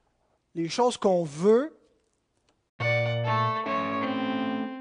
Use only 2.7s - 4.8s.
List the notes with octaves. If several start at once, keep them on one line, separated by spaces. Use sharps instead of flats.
A#2 D5 F#5
A3 A4
A3 C#4 C#5 E5
C4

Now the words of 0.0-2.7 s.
les choses qu'on veut,